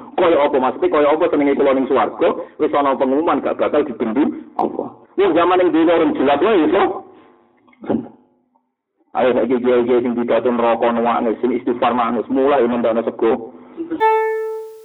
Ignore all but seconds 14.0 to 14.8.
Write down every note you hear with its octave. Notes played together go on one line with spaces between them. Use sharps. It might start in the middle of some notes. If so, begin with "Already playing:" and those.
Already playing: A4